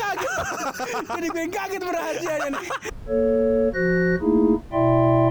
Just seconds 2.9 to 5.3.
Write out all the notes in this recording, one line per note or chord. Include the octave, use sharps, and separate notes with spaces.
A#3 A4 C#5
F3 F#4 C5 F#6 A#6
A3 A#3 D#4 E4 G#4
B2 E4 D5 E5 G5 C6